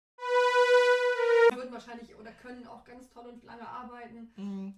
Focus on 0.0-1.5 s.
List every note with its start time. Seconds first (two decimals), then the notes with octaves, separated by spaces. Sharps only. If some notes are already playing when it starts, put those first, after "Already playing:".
0.18 B4
1.13 A#4